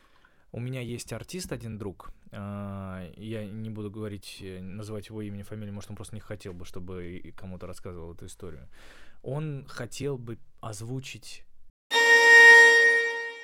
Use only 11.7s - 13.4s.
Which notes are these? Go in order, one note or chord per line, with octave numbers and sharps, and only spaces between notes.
A#4 A#6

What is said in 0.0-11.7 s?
У меня есть артист, один друг. а, Я не буду говорить, э, называть его имя, фамилию, может, он просто не хотел бы, чтобы кому-то рассказывал эту историю. Он хотел бы озвучить